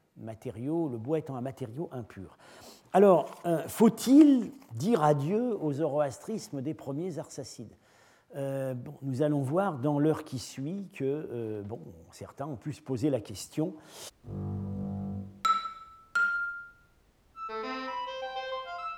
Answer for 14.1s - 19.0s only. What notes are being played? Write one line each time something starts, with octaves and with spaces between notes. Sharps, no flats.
G1
G1
E6
F6
E6
A3
C4
B5
C5
G5
C5
C6
F5
E6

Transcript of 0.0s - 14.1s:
matériaux, le bois étant un matériau impur. Alors, euh, faut-il dire adieu au zoroastrisme des premiers arsacides euh, Nous allons voir dans l'heure qui suit que euh, bon, certains ont pu se poser la question.